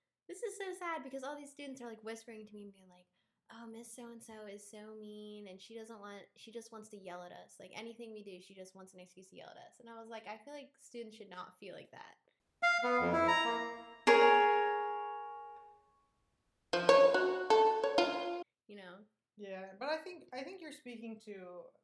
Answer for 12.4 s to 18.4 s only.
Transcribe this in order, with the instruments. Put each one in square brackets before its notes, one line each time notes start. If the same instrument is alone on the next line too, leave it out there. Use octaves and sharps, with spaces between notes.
[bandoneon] F5
B3
F2
E4
A#5
A#3
[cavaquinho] G#4 A#4 C#5
[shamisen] F3
C#5
F#4
A4
C#5
F4